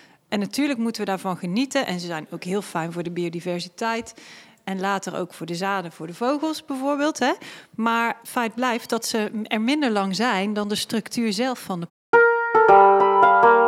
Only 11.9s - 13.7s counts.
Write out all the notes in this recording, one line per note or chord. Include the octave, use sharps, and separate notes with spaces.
A#4
A4
G3
B5
F5
A#3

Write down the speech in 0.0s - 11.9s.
En natuurlijk moeten we daarvan genieten. En ze zijn ook heel fijn voor de biodiversiteit. En later ook voor de zaden, voor de vogels bijvoorbeeld. Hè? Maar feit blijft dat ze er minder lang zijn dan de structuur zelf van de